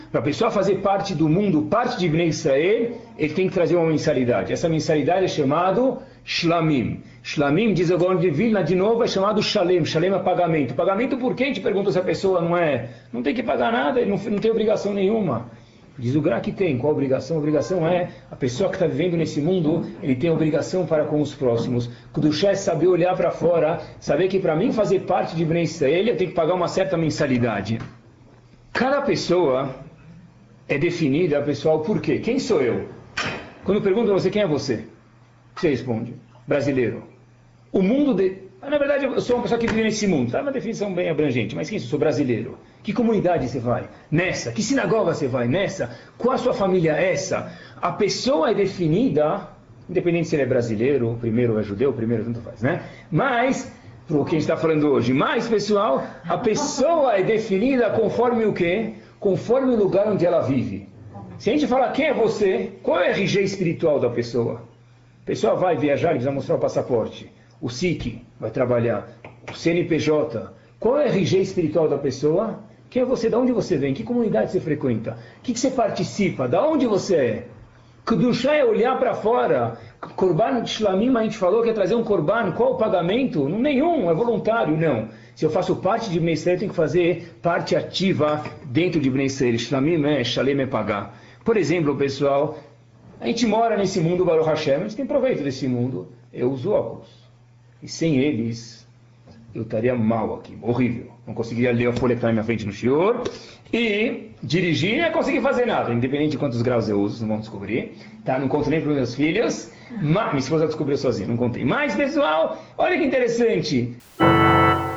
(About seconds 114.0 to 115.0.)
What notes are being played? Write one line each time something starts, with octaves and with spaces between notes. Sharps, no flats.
F#1 B2 E3 A4 B5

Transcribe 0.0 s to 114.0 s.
Para a pessoa fazer parte do mundo, parte de Bnei Israel, ele tem que trazer uma mensalidade. Essa mensalidade é chamado Shlamim. Shlamim, diz agora de Vilna, de novo, é chamado Shalem. Shalem é pagamento. Pagamento por quem? Te pergunta se a pessoa não é. Não tem que pagar nada, não tem obrigação nenhuma. Diz o Gra que tem. Qual a obrigação? A obrigação é a pessoa que está vivendo nesse mundo, ele tem obrigação para com os próximos. Kudushá é saber olhar para fora, saber que para mim fazer parte de Bnei Israel, eu tenho que pagar uma certa mensalidade. Cada pessoa é definida, pessoal, por quê? Quem sou eu? Quando pergunto a você, quem é você? Você responde, brasileiro. O mundo de... Ah, na verdade, eu sou uma pessoa que vive nesse mundo. Tá uma definição bem abrangente. Mas quem sou? Sou brasileiro. Que comunidade você vai? Nessa. Que sinagoga você vai? Nessa. Qual a sua família? Essa. A pessoa é definida, independente se ele é brasileiro, o primeiro é judeu, o primeiro tanto faz, né? Mas, por que a gente está falando hoje, mais pessoal, a pessoa é definida conforme o quê? Conforme o lugar onde ela vive. Se a gente falar quem é você, qual é o RG espiritual da pessoa? A pessoa vai viajar e precisa mostrar o passaporte o SIC vai trabalhar, o CNPJ. Qual é a RG espiritual da pessoa? Quem é você? De onde você vem? Que comunidade você frequenta? O que, que você participa? Da onde você é? Kedushá é olhar para fora. Korban Shlamim, a gente falou que é trazer um Korban. Qual o pagamento? Nenhum, é voluntário, não. Se eu faço parte de Bnei eu tenho que fazer parte ativa dentro de Bnei Israel. Shlamim é, Shalem é pagar. Por exemplo, pessoal, a gente mora nesse mundo, Baruch Hashem, a gente tem proveito desse mundo. Eu uso óculos. E sem eles, eu estaria mal aqui, horrível. Não conseguia ler a folha que está na minha frente no Shior. E dirigir não conseguir fazer nada, independente de quantos graus eu uso, não vão descobrir. Tá? Não conto nem para meus filhos. Mas, minha esposa descobriu sozinha, não contei. Mas, pessoal, olha que interessante.